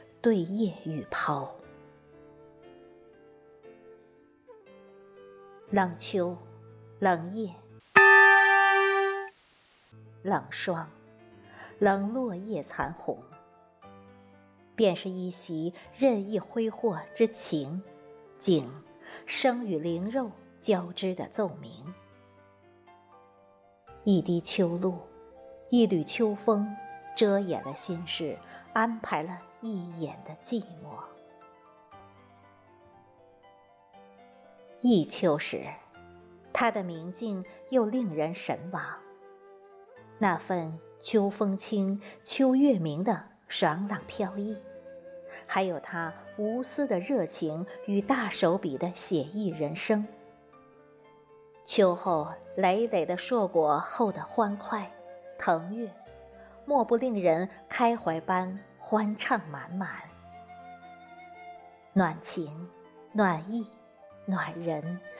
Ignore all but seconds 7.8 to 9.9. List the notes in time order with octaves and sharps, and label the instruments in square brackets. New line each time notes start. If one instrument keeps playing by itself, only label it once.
[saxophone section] G4 [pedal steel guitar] A5 D#6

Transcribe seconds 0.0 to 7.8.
对夜雨抛。冷秋。冷夜，